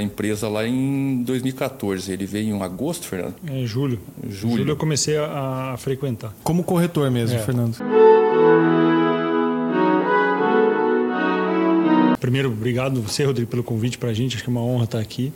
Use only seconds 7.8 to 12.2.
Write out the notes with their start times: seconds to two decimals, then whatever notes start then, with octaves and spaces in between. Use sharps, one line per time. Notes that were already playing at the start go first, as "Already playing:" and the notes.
Already playing: D#3 G#3 B3
7.91 F#4 A4
8.26 E3 B3 F#4 A4
8.62 E4 G#4
8.97 E3 B3
9.67 F#3 C#4 D#4 F#4
10.03 G#4 B4
10.38 D#3 G#3 B3 F#4 A4
10.74 F#4 A4
11.09 F#3 A3 C#4 D#4 F#4
11.45 E4
11.80 D#3 F#3 B3 D#4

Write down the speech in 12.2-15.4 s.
Primeiro, obrigado você, Rodrigo, pelo convite pra gente. Acho que é uma honra estar aqui.